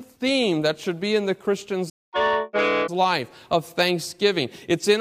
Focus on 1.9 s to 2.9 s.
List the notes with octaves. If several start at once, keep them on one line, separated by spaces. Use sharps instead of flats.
A3 F#4 D5 A#5
D3 E3 G#3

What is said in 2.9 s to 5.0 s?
life of thanksgiving. It's in